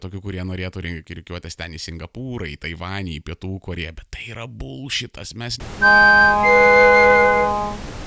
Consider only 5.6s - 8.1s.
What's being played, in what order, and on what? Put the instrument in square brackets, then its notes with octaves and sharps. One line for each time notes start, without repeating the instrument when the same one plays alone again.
[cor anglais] G#3 [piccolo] G6
[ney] B4 [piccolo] C7